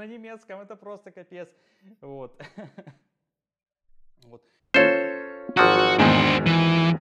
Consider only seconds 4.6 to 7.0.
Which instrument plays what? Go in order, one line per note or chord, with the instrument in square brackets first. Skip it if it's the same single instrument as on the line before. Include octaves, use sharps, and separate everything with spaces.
[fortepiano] C#4 F4 C#5 [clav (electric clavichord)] A4 C5
[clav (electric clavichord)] G#1 F3 F#3 [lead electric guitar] F#4
[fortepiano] E2 G#2 D#3 [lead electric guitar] D4 C5
[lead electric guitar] E3